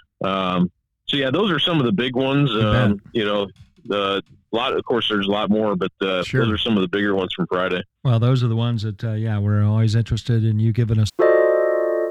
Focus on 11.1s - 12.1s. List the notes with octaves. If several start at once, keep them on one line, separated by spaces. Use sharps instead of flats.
F4 F#4 A4 C5 D5 D#5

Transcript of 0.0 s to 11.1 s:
Um, so yeah, those are some of the big ones. Um, you know, the a lot. Of course, there's a lot more, but uh, sure. those are some of the bigger ones from Friday. Well, those are the ones that, uh, yeah, we're always interested in you giving us